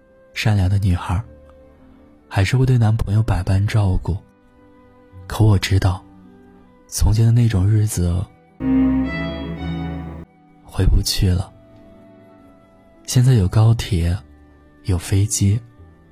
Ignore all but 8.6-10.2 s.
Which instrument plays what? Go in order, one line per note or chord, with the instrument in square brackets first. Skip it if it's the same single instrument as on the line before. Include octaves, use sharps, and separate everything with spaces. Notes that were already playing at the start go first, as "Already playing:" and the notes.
Already playing: [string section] C2 C3 D#3
D2 C#3 E3 E5
D#2 C#3 E3 F#5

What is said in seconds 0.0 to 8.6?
善良的女孩，还是会对男朋友百般照顾。可我知道，从前的那种日子